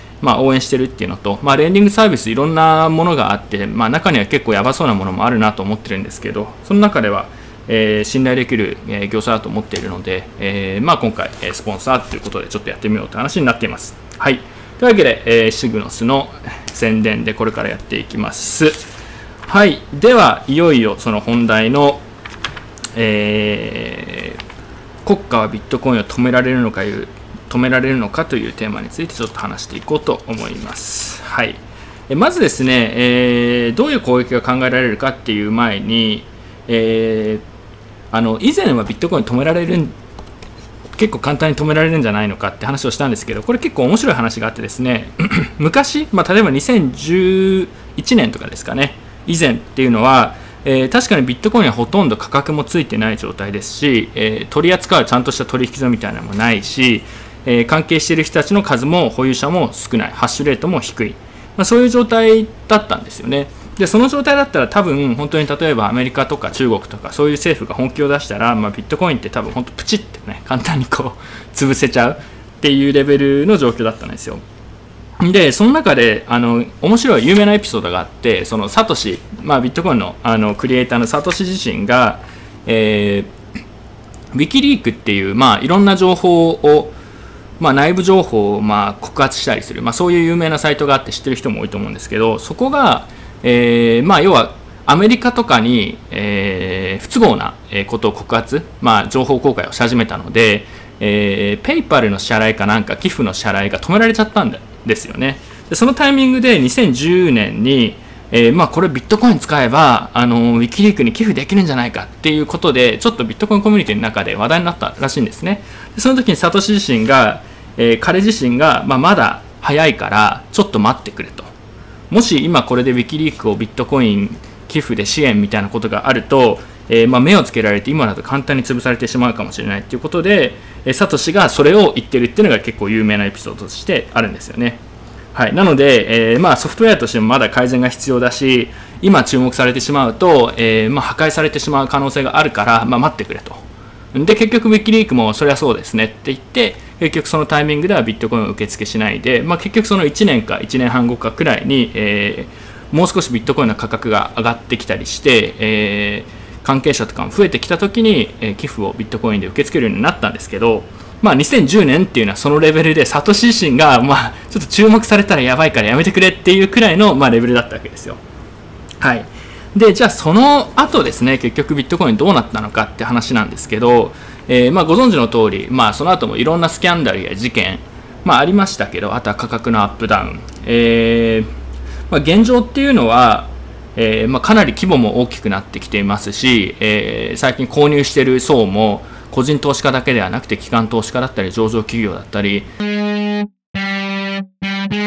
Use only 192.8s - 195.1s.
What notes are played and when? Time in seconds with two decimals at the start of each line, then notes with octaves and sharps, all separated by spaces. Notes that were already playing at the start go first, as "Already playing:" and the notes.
Already playing: G#3
193.76 G3
194.63 G3
194.91 G#3